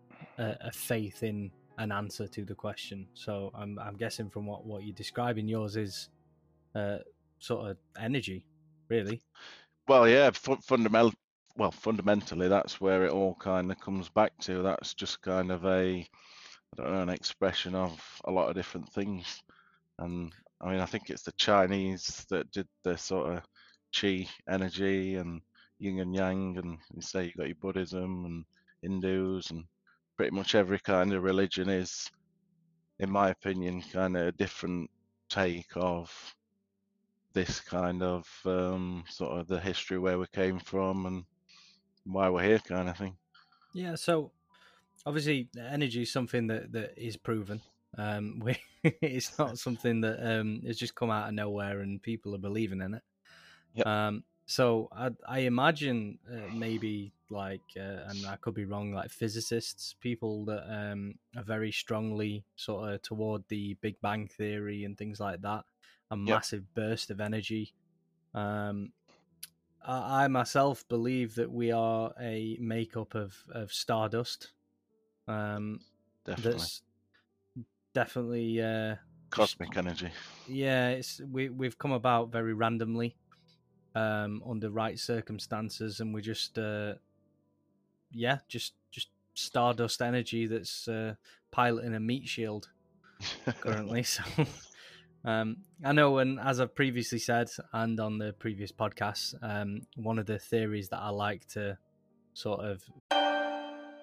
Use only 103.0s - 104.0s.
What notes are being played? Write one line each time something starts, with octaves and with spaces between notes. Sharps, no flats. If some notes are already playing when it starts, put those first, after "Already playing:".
A#3 D4 G5